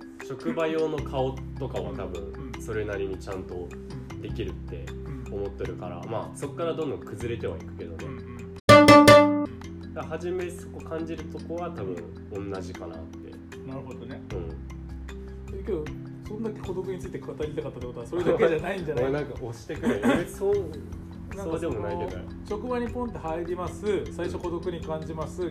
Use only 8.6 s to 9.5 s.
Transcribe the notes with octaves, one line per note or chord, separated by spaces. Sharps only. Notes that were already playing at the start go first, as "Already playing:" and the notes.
D4
D4
D4